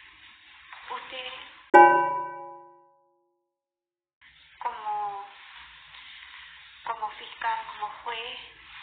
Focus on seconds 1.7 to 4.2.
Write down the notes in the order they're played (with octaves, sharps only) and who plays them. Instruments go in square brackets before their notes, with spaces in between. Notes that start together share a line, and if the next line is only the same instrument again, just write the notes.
[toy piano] F4 C#5 G#5 B5